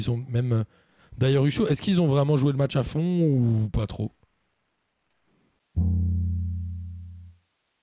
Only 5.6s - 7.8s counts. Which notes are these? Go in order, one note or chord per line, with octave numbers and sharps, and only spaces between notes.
F2 F3 F#3 G#3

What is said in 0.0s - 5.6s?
Ils ont même euh, d'ailleurs eu chaud. Est-ce qu'ils ont vraiment joué le match à fond ou pas trop?